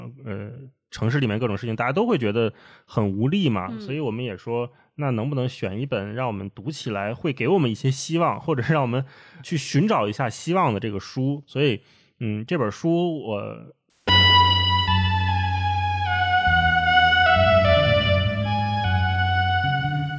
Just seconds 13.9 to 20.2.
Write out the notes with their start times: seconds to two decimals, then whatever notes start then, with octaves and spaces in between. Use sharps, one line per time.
14.08 F#2 B5
14.48 B5
14.88 F#2 A5
15.28 G#5
16.07 F#5
16.47 E2
16.87 F#5
17.26 E5
17.36 F#2
17.46 G#2
17.56 F#2
17.65 E2 D5
17.76 D3
17.86 A2
17.96 G#2
18.06 F#2
18.25 G#2
18.45 G#5
18.85 F#2 F#5
19.64 C#3
19.84 D3